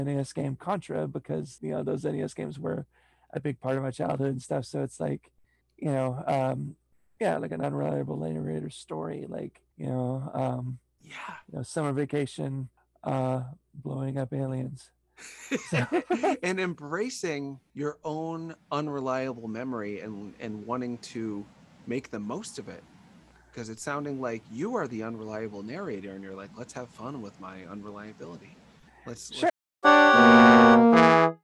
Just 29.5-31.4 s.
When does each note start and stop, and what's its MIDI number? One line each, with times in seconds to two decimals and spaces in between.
29.84 30.08 62
29.84 30.74 67
29.84 30.74 73
29.84 30.74 78
30.15 30.80 47
30.15 31.14 58
30.92 31.25 52
30.92 31.24 68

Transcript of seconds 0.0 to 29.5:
NES game Contra because you know those NES games were a big part of my childhood and stuff. So it's like you know um yeah like an unreliable narrator story like you know um Yeah. you know summer vacation uh blowing up aliens. And embracing your own unreliable memory and and wanting to make the most of it. Because it's sounding like you are the unreliable narrator and you're like let's have fun with my unreliability. Let's sure.